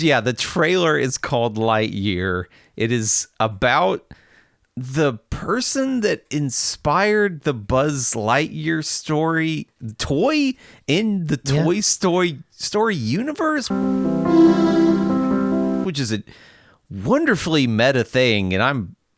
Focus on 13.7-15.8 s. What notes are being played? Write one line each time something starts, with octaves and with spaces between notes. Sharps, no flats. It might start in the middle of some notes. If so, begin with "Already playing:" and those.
Already playing: G3 C4
C4
E3
E4 F4
G3
G3
G3
C4
G3
E4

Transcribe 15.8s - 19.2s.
which is a wonderfully meta thing, and I'm